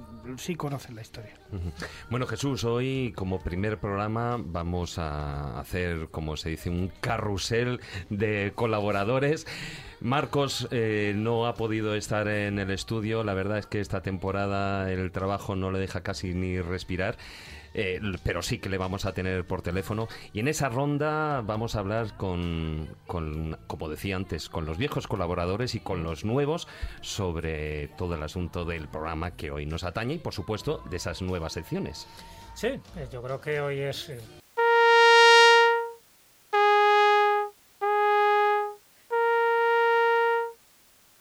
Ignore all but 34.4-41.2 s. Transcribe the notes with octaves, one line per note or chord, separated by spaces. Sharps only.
A#4
G#4
G#4
A#4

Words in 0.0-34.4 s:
sí conocen la historia. Bueno, Jesús, hoy como primer programa vamos a hacer, como se dice, un carrusel de colaboradores. Marcos eh, no ha podido estar en el estudio, la verdad es que esta temporada el trabajo no le deja casi ni respirar. Eh, pero sí que le vamos a tener por teléfono. Y en esa ronda vamos a hablar con, con, como decía antes, con los viejos colaboradores y con los nuevos sobre todo el asunto del programa que hoy nos atañe y, por supuesto, de esas nuevas secciones. Sí, eh, yo creo que hoy es